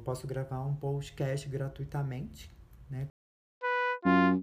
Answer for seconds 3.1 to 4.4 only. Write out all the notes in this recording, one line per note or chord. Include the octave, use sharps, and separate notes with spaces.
B4
F#2 F4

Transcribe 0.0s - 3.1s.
posso gravar um podcast gratuitamente né,